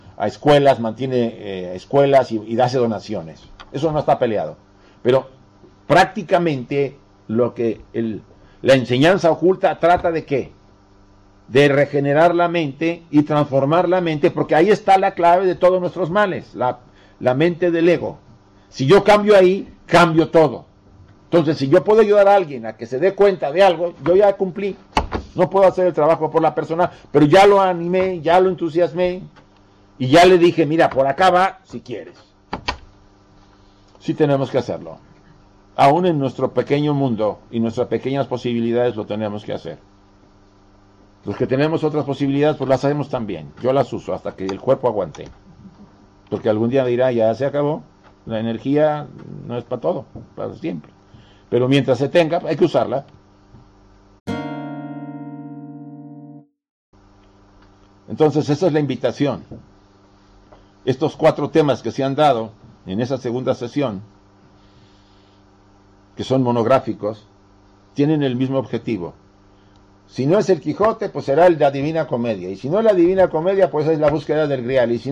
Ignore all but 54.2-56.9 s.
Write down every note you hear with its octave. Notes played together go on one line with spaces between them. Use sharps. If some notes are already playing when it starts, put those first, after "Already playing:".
D3 A#3 C#4 D#4